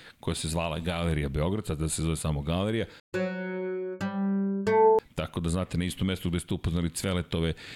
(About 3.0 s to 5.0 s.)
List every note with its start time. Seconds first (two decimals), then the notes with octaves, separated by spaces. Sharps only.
3.14 F#3
4.01 G3
4.67 A3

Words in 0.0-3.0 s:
koja se zvala Galerija Beograd, sada se zove samo Galerija,